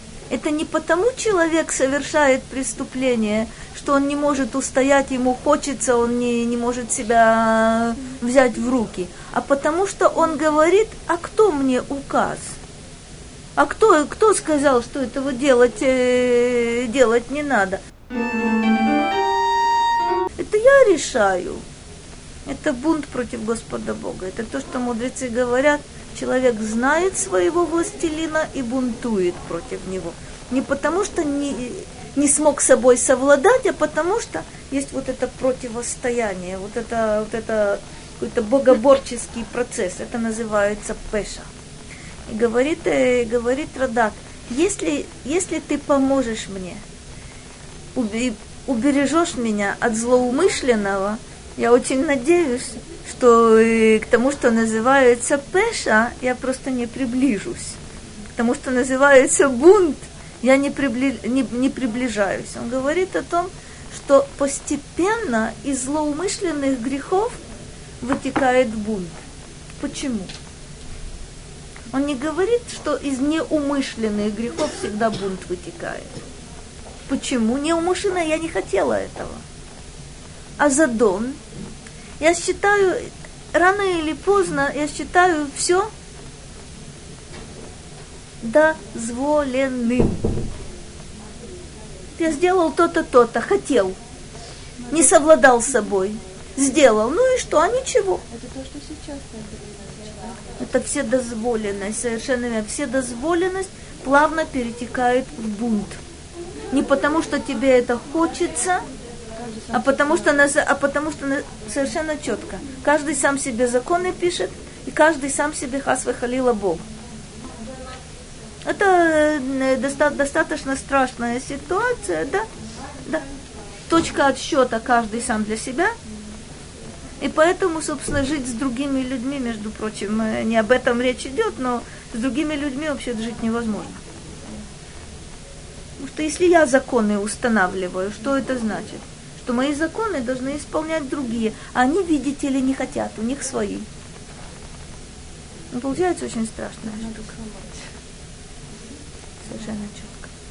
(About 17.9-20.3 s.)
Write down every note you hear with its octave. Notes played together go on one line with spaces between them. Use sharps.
B3
A#3 A5
A3
A#3
A3
A3 G5
A3
D4
E4
G4 A#5
F4
F#4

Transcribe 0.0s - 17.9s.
Это не потому человек совершает преступление, что он не может устоять, ему хочется, он не, не может себя взять в руки, а потому что он говорит, а кто мне указ? А кто, кто сказал, что этого делать, э, делать не надо?